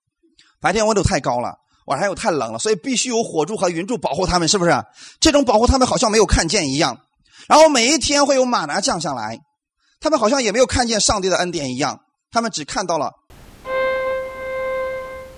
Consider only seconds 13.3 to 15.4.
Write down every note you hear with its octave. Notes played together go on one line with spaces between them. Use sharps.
C5
C5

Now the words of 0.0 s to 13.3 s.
白天温度太高了，晚上又太冷了，所以必须有火柱和云柱保护他们，是不是？这种保护他们好像没有看见一样。然后每一天会有马拿降下来，他们好像也没有看见上帝的恩典一样，他们只看到了